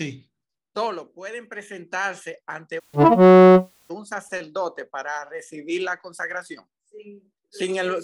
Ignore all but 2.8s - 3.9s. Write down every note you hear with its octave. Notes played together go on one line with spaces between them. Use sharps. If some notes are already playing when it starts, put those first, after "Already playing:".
D3
E4
A#3
F#3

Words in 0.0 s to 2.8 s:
sí. solo pueden presentarse ante